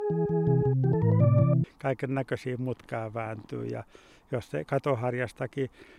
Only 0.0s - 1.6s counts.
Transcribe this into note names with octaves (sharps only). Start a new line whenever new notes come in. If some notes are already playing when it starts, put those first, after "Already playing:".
Already playing: G#4
E3
E3
C3
C3
E3 G4
A4
A2 A#4
B4
C3 D5
E3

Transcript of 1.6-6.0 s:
kaiken näköisiä mutkaa vääntyy ja jos se katoharjastakin